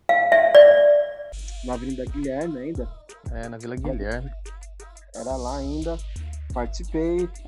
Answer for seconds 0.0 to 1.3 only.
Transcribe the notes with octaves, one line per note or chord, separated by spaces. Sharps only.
F5
E5
D5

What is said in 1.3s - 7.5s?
na Avenida Guilherme ainda. É, na Vila Guilherme. Era lá ainda, participei.